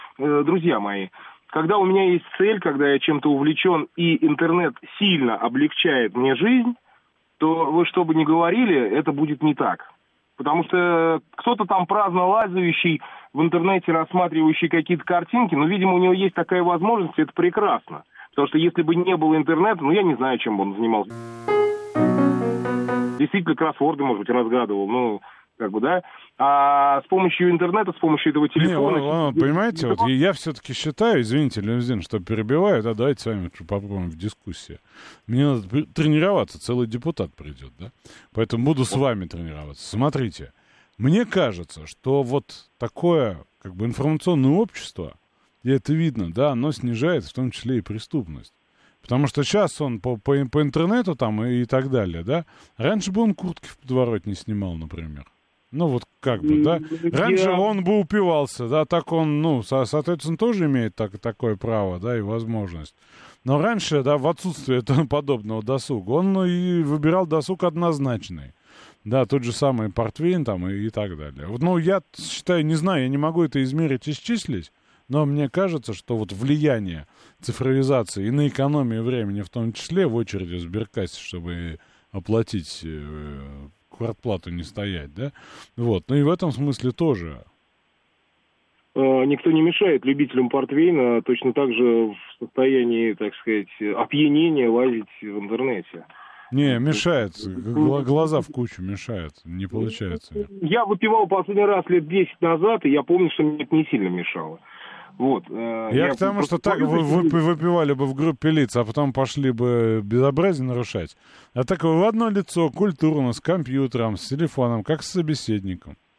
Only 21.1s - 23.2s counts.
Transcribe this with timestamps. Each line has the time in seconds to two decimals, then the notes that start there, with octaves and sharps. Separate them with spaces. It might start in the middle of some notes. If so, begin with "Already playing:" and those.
Already playing: A#2
21.48 G#4
21.95 B2 D#4
21.99 F#3
22.18 C#4
22.41 A#3
22.65 B3
22.88 B3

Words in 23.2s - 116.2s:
Действительно, кроссворды, может быть, разгадывал, ну, как бы, да. А с помощью интернета, с помощью этого Не, телефона... ладно, ладно, понимаете, вот я, все-таки считаю, извините, Лемзин, что перебиваю, да, давайте с вами попробуем в дискуссии. Мне надо тренироваться, целый депутат придет, да, поэтому буду с вами тренироваться. Смотрите, мне кажется, что вот такое, как бы, информационное общество, и это видно, да, оно снижает в том числе и преступность. Потому что сейчас он по, по, по интернету там и, и так далее, да. Раньше бы он куртки в подворот не снимал, например. Ну, вот как бы, да. Раньше Я- он бы упивался, да, так он, ну, со- соответственно, тоже имеет так, такое право, да, и возможность. Но раньше, да, в отсутствие этого подобного досуга, он ну, и выбирал досуг однозначный. Да, тот же самый портвейн там и, и так далее. Ну, я считаю, не знаю, я не могу это измерить, исчислить, но мне кажется, что вот влияние цифровизации и на экономию времени в том числе в очереди в сберкассе, чтобы оплатить э, квартплату не стоять, да, вот, ну и в этом смысле тоже. Э, Никто не мешает любителям портвейна точно так же в состоянии, так сказать, опьянения лазить в интернете. Не, мешает, гла- глаза в кучу мешают, не получается. Я выпивал последний раз лет 10 назад, и я помню, что мне это не сильно мешало. Вот. э, Я к тому, что так вы, вы- выпивали бы в группе лиц, а потом пошли бы безобразие нарушать. А так в одно лицо, культурно, с компьютером, с телефоном, как с собеседником.